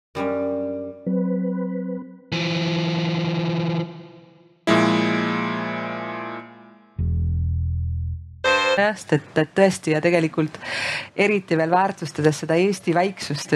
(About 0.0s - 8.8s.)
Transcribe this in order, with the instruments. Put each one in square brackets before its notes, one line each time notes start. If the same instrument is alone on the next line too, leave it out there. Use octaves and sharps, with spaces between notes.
[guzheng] F#2 G3 C#4 D4
[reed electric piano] F#3 [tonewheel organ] C4 B4
[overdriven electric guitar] E3 F3
[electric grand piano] A#2 F3 G#3 E4
[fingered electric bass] E1
[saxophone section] G2 C5